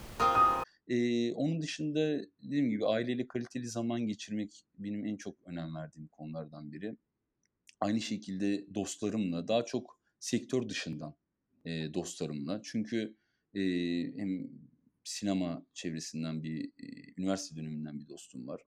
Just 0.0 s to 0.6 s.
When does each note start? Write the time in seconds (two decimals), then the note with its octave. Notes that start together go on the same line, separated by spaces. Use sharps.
0.19 C4 F4 A#4 D#6
0.35 D#6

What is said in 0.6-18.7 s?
Eee, onun dışında dediğim gibi aileyle kaliteli zaman geçirmek benim en çok önem verdiğim konulardan biri. Aynı şekilde dostlarımla, daha çok sektör dışından, eee, dostlarımla. Çünkü, eee, hem sinema çevresinden bir, eee, üniversite döneminden bir dostum var.